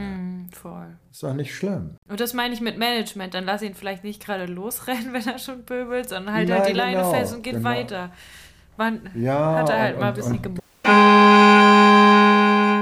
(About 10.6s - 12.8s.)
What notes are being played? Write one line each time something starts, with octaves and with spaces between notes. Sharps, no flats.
G#3 G5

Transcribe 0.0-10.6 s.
Hm, voll. Ist doch nicht schlimm. Und das meine ich mit Management. Dann lass ihn vielleicht nicht gerade losrennen, wenn er schon pöbelt, sondern halt Ja, halt die Leine genau, fest und geht genau. weiter. Man Ja, hat er halt und- mal ein bisschen und- gemobbt.